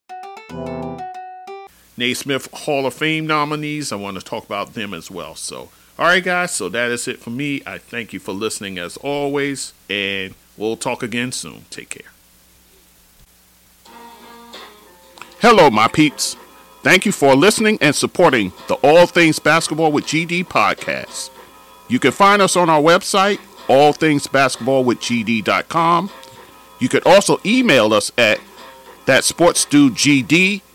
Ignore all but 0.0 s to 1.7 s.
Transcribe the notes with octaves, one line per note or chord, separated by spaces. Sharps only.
F#4
G4
A4
E2 C3 E3 B4
A4
G4
F#4
F#4
G4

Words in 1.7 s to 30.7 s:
Naismith Hall of Fame nominees, I want to talk about them as well. So, all right, guys, so that is it for me. I thank you for listening as always, and we'll talk again soon. Take care. Hello, my peeps. Thank you for listening and supporting the All Things Basketball with GD podcast. You can find us on our website, allthingsbasketballwithgd.com. You can also email us at thatsportsdudegd